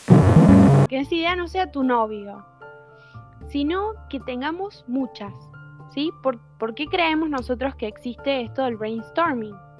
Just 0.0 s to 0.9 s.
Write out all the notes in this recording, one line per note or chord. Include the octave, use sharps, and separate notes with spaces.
B2 D3 D#3 F#3
F#2 A#2
D#3 E3 G#3 C4
F2 A2 G3 C#4
G2 C#3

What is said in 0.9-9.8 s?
Que esa idea no sea tu novio, sino que tengamos muchas, ¿sí? ¿Por, qué creemos nosotros que existe esto del brainstorming,